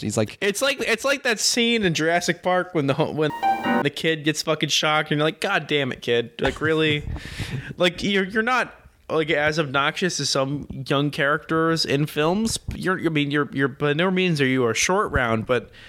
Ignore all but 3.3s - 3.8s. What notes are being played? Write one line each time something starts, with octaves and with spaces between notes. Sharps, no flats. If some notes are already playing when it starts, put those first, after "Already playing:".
Already playing: A#5
G5
A#2 F#3 B3 A#5